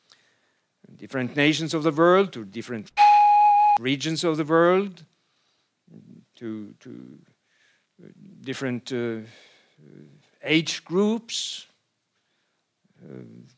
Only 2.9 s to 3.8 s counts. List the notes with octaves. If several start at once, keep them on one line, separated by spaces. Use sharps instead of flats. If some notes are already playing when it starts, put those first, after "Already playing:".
G#5